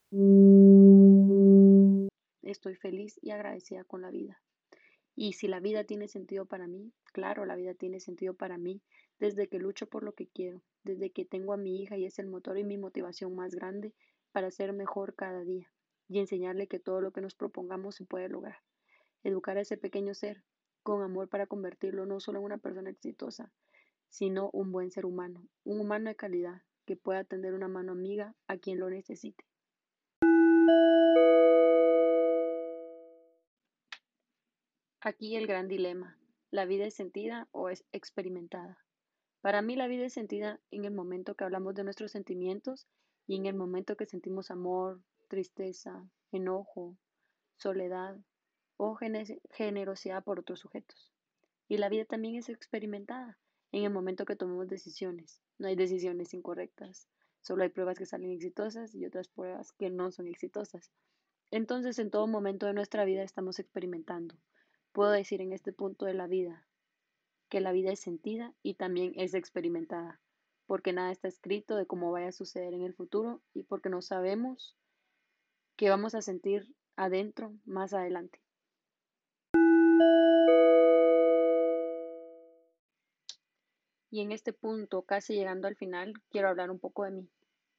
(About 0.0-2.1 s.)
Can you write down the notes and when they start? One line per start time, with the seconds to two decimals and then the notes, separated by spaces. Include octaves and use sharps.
0.13 G3
1.29 G3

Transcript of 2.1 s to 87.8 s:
estoy feliz y agradecida con la vida. Y si la vida tiene sentido para mí, claro, la vida tiene sentido para mí desde que lucho por lo que quiero, desde que tengo a mi hija y es el motor y mi motivación más grande para ser mejor cada día y enseñarle que todo lo que nos propongamos se puede lograr. Educar a ese pequeño ser con amor para convertirlo no solo en una persona exitosa, sino un buen ser humano, un humano de calidad, que pueda tender una mano amiga a quien lo necesite. Aquí el gran dilema. ¿La vida es sentida o es experimentada? Para mí la vida es sentida en el momento que hablamos de nuestros sentimientos y en el momento que sentimos amor, tristeza, enojo, soledad o generosidad por otros sujetos. Y la vida también es experimentada en el momento que tomamos decisiones. No hay decisiones incorrectas, solo hay pruebas que salen exitosas y otras pruebas que no son exitosas. Entonces, en todo momento de nuestra vida estamos experimentando. Puedo decir en este punto de la vida que la vida es sentida y también es experimentada, porque nada está escrito de cómo vaya a suceder en el futuro y porque no sabemos qué vamos a sentir adentro más adelante. Y en este punto, casi llegando al final, quiero hablar un poco de mí.